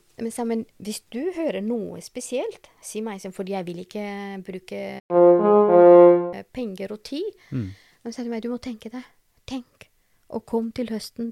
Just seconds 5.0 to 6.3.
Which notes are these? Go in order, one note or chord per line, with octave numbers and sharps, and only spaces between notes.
F3
G#3
F3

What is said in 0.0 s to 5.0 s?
men sa, men hvis du hører noe spesielt, si meg, for jeg vil ikke bruke